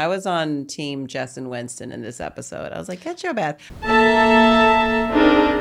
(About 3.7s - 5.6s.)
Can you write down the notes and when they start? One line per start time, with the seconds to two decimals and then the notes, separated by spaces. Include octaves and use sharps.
3.84 A#3 A4 E5 A5 A#5
5.10 C4 D4 D#4 G#4 A#4